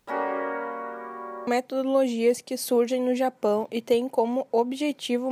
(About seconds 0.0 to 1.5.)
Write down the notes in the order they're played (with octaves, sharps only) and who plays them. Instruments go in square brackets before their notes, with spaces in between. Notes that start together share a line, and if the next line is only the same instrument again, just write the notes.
[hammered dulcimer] G3 A#3 C#4 F#4